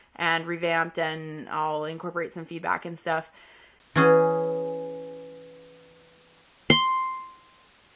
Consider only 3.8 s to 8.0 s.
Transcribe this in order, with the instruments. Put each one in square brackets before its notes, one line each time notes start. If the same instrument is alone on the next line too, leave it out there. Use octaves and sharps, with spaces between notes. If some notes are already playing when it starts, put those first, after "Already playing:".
[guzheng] E3 C#4 G#4
[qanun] C6